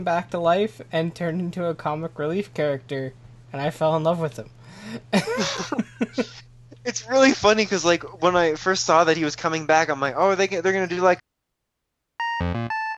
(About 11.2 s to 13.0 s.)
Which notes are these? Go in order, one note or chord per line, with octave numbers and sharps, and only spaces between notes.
A#5
F2
A#2
A5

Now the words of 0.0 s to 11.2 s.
back to life and turned into a comic relief character, and I fell in love with him. It's really funny because like when I first saw that he was coming back, I'm like, "Oh, they they're gonna do like